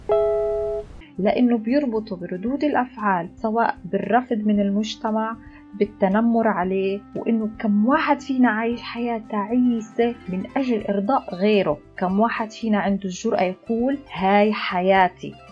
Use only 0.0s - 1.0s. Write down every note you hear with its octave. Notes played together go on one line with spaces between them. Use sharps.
G#4 E5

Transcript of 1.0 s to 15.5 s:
لأنه بيربطه بردود الأفعال سواء بالرفض من المجتمع بالتنمر عليه وإنه كم واحد فينا عايش حياة تعيسة من أجل إرضاء غيره. كم واحد فينا عنده الجرأة يقول هاي حياتي